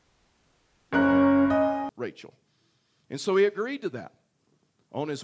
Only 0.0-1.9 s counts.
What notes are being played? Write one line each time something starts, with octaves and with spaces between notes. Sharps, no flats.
F#1 C#4 A#4 F#6
D#5 G#5